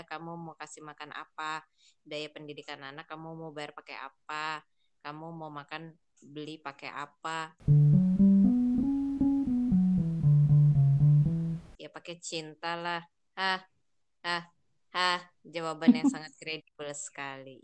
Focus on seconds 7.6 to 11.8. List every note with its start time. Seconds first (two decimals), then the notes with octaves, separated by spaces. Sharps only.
7.68 D3
7.93 F#3
8.19 G3
8.44 B3
8.78 B3
8.83 C#4
9.21 C#4
9.47 B3
9.71 F#3
9.98 E3
10.23 D3
10.49 D3
10.75 C#3
11.00 D3
11.25 E3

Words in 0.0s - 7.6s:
kamu mau kasih makan apa? Daya pendidikan anak kamu mau bayar pakai apa? Kamu mau makan beli pakai apa?